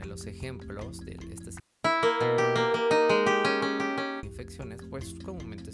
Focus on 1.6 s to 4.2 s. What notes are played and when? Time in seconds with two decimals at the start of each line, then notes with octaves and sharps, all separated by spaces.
1.84 E4
2.03 A#3
2.20 B2
2.38 G4
2.56 A#3
2.74 A#3
2.91 D#4
3.09 G#3
3.26 G4
3.45 C#4
3.62 C#4
3.80 G4
3.98 C#4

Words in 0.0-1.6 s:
los ejemplos de estas